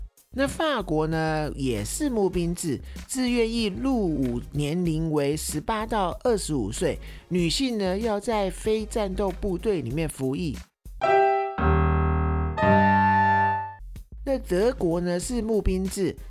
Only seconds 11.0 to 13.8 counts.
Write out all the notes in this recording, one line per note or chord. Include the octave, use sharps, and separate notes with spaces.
G4 E5 G5
D#1
G2 D#5 A5